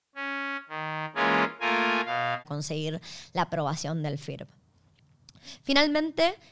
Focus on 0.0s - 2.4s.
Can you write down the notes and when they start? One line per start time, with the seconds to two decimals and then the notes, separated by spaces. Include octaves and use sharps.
0.15 C#4
0.69 D#3
1.15 E3 G#3 A#3 C#4 F4 G#4
1.61 A3 A#3 F4 A#4 G#5
2.06 B2 F5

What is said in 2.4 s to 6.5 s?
conseguir la aprobación del FIRB. Finalmente,